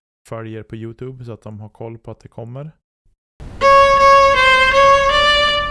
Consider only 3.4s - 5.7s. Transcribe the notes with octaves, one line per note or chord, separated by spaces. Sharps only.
C#5
C#5
C5
C#5
D5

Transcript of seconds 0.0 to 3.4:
följer på YouTube så att de har koll på att det kommer.